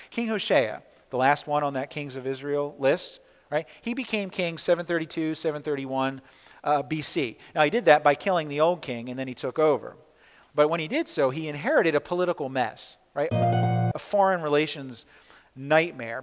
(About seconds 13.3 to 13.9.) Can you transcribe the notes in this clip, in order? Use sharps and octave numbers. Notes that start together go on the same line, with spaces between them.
A#2 F3 D#5
F5
F#5
F#5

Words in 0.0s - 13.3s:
King Hoshea, the last one on that Kings of Israel list, right? He became king 732, 731 uh, BC. Now, he did that by killing the old king, and then he took over. But when he did so, he inherited a political mess, right?